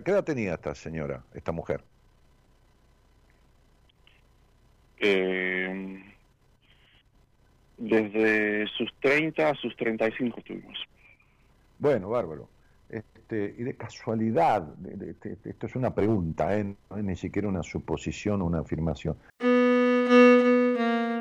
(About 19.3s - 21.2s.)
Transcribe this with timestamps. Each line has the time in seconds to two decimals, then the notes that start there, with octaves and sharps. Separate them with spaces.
19.41 B3
20.08 B3
20.42 B3
20.77 A#3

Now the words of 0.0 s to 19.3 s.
¿Qué edad tenía esta señora, esta mujer? Eh, desde sus 30 a sus 35 estuvimos. Bueno, bárbaro. Este, y de casualidad, esto es una pregunta, ¿eh? no es ni siquiera una suposición o una afirmación.